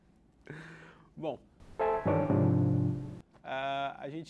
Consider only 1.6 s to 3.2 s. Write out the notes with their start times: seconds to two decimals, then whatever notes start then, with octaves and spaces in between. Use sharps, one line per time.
1.80 A4 C5 E5 G#5 A5
2.06 G2 D#3 E3 D4 C#5 D6
2.30 G#2 C3 F3 D4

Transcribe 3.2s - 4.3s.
ah, a gente